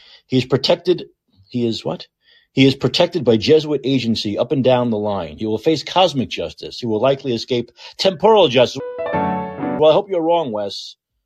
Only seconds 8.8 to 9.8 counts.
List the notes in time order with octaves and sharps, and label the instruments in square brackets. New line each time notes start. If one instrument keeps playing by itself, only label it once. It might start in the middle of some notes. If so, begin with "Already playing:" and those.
Already playing: [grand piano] B4
E5
D5
F#2 D3 A3 A4 C#5
C#3 F#3 B3 D4